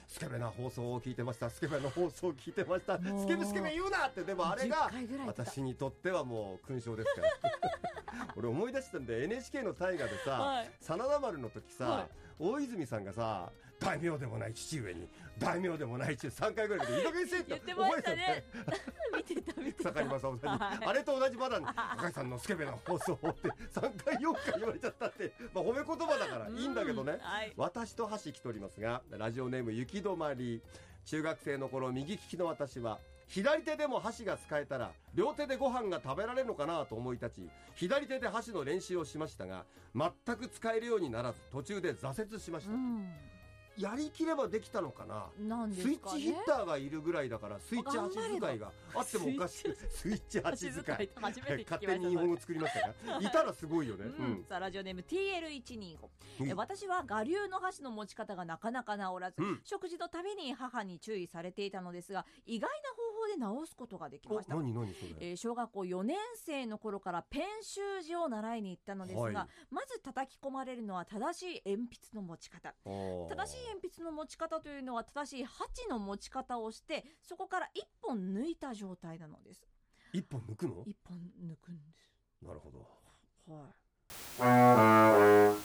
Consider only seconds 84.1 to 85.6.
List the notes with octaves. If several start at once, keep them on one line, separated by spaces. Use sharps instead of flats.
B2
A2
G#2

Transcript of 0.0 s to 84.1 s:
スケベな放送を聞いてましたスケベな放送を聞いてました。スケベスケベ言うなってでもあれ10が 私にとってはもう勲章ですから 俺思い出したんで NHK の大河でさ、はい。真田丸の時さ、はい。大泉さんがさ大名でもない父上に大名でもない父上3回ぐらいでいい加減にせえって言ってましたね。覚見てた見てた。草刈正雄さんに、はい。あれと同じパターン赤井さんのスケベな放送をって3回4回言われちゃったって、まあ、褒め言葉だからいいんだけどね、うんはい。私と箸来ておりますがラジオネーム雪止まり。中学生の頃右利きの私は左手でも箸が使えたら両手でご飯が食べられるのかなと思い立ち左手で箸の練習をしましたが全く使えるようにならず途中で挫折しました、うん。やりきればできたのかな？なんでスイッチヒッターがいるぐらいだからスイッチ箸使いがあってもおかしい。スイッチ。箸使い。勝手に日本語作りましたがいたらすごいよね、ううん。んさあラジオネーム TL125、うん。え私は我流の箸の持ち方がなかなか治らず、うん。食事のたびに母に注意されていたのですが意外な方法で治すことができました。お何何それ、えー小学校4年生の頃からペン習字を習いに行ったのですが、はい。まず叩き込まれるのは正しい鉛筆の持ち方。正しい鉛筆の持ち方というのは正しい鉢の持ち方をしてそこから一本抜いた状態なのです。一本抜くの？一本抜くんでなるほど。すはい